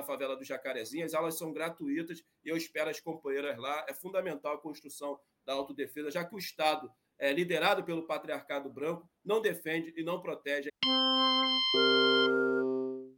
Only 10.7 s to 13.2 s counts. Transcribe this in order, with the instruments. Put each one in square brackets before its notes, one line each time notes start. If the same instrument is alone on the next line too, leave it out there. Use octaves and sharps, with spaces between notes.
[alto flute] C4 [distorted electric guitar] C6
[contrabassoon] C3 [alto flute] A#4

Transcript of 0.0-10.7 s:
favela do Jacarezinho. As aulas são gratuitas e eu espero as companheiras lá. É fundamental a construção da autodefesa, já que o Estado, é, liderado pelo patriarcado branco, não defende e não protege